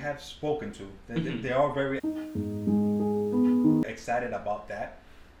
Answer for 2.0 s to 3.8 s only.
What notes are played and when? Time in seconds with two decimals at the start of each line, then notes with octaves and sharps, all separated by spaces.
2.03 D#4
2.35 G#2
2.67 G#3
3.00 G#4
3.32 B3
3.64 D#3